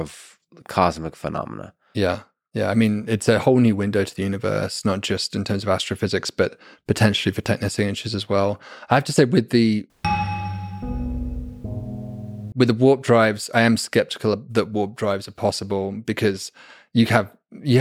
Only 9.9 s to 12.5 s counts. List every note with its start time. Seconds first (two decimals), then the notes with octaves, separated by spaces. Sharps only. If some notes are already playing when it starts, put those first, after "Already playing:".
10.05 G2 F3 F#3 G#5
10.82 F#1 C2 B3
11.64 G#2 B2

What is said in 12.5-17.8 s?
with the warp drives, I am skeptical that warp drives are possible because you have you